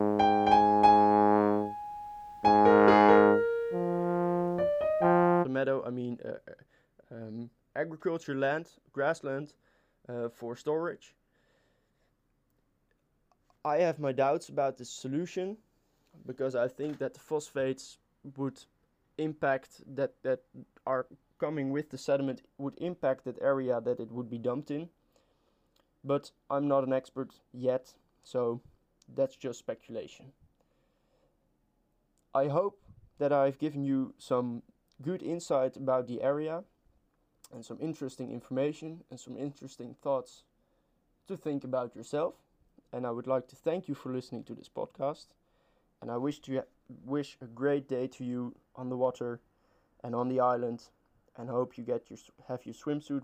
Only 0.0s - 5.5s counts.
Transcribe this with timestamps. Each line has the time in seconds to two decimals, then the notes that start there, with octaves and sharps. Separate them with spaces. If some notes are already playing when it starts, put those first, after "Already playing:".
Already playing: G#2
0.19 G5
0.47 G5
0.51 G#5
0.83 G#5
2.44 G#2 G#5
2.65 A#4
2.88 G#4
3.09 A#4
3.73 F3
4.58 D5
4.81 D#5
5.02 F3 G5